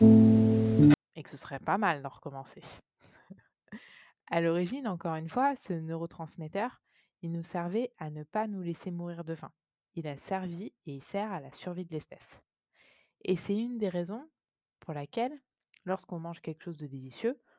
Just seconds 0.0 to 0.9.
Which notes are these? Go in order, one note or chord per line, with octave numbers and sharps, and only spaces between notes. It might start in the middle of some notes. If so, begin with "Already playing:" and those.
Already playing: A2 A3 C4
D3